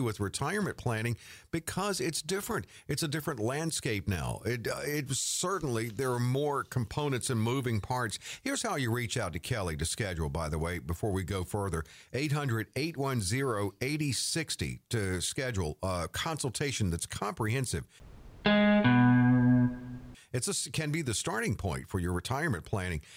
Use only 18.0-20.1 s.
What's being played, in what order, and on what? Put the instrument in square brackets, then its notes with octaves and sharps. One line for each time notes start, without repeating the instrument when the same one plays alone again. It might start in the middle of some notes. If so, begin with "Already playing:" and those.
[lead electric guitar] G#3
B2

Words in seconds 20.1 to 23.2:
It can be the starting point for your retirement planning.